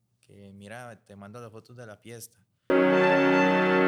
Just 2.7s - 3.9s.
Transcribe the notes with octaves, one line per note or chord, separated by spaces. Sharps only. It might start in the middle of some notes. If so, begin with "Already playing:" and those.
Already playing: D#3 F#3 C#4
A5
A5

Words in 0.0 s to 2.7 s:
que mira, te manda las fotos de la fiesta